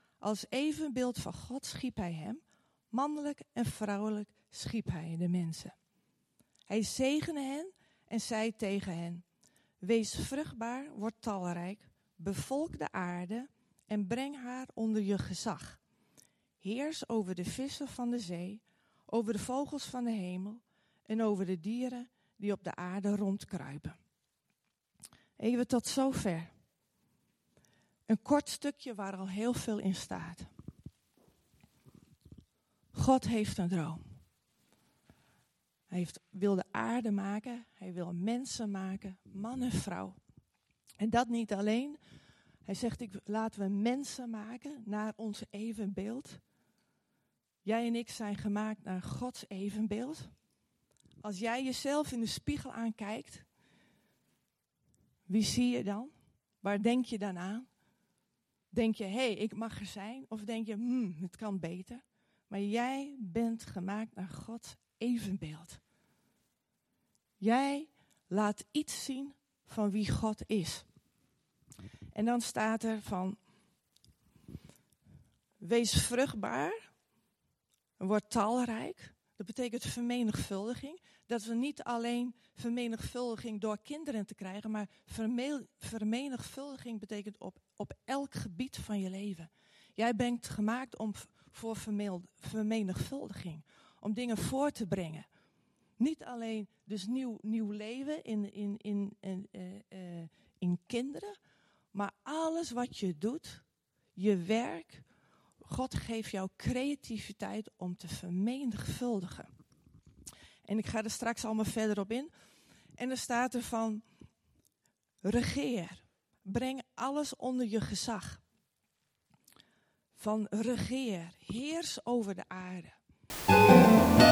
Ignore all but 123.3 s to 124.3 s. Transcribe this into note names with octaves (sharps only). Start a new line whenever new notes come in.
G#4 B4 C5 G#5 A5
D#2 F3 B3 C#4 C5 G5
A3 C5
E2 D4
E3 B3 D4 F4 D#5 F5